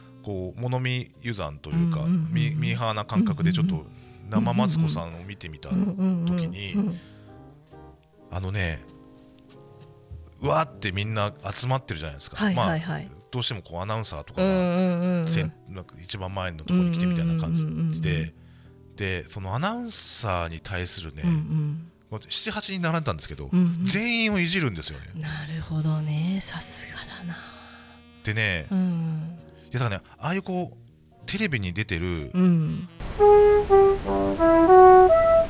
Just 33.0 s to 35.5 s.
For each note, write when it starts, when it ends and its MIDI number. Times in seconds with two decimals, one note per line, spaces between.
33.19 33.57 68
33.70 33.92 67
34.05 34.32 43
34.38 34.66 64
34.68 35.04 66
35.09 35.40 76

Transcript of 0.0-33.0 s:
こう物見湯山というか、ミミーハーな感覚でちょっと生マツコさんを見てみた、時にうんあのねうわーってみんな集まってるじゃないですか、はいまあどうしてもこうアナウンサーとかが、一番前のところに来てみたいな感じで。でそのアナウンサーに対するね、うんうん。78人並んだんですけど、うんうん。全員をいじるんですよね。なるほどね。さすがだな。でね、うんだからねああいうこうテレビに出てる、うん。